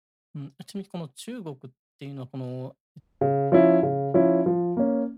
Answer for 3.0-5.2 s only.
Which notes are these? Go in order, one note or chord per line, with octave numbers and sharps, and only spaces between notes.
C#3
F3 C#4 E4
C#3
F3 C#4 E4
F3
A#3 C#4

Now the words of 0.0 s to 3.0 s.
うん、ちなみにこの中国っていうのはこの